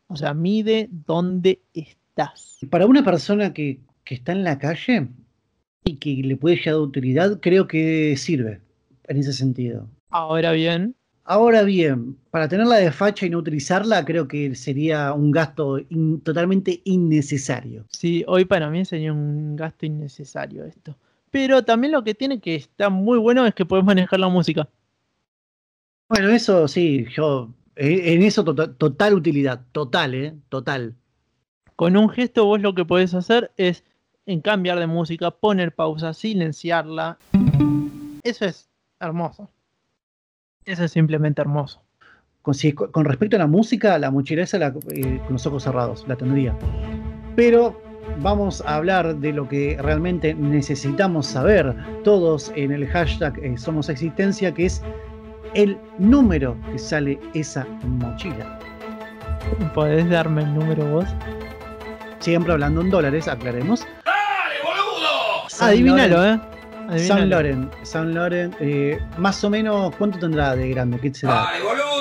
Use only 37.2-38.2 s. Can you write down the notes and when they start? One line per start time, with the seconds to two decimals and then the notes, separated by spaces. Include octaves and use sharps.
37.34 G3
37.41 B3
37.47 D3
37.53 C#3
37.60 D4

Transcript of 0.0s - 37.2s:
O sea, mide dónde estás. Para una persona que, que está en la calle y que le puede llegar de utilidad, creo que sirve en ese sentido. Ahora bien, Ahora bien, para tenerla de facha y no utilizarla, creo que sería un gasto in- totalmente innecesario. Sí, hoy para mí sería un gasto innecesario esto. Pero también lo que tiene que está muy bueno es que puedes manejar la música. Bueno, eso sí, yo eh, en eso tota- total utilidad, total, eh, total. Con un gesto vos lo que podés hacer es en cambiar de música, poner pausa, silenciarla.